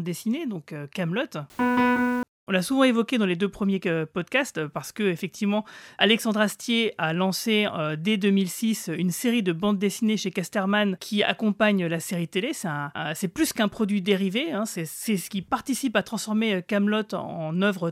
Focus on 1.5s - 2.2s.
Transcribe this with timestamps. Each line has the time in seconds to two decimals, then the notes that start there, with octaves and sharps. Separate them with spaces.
1.59 B3
1.77 B3
1.96 B3